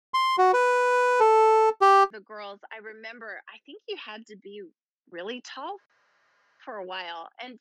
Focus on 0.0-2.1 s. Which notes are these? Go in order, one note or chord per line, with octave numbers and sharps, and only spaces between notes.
C6
F#4
B4
A4
G4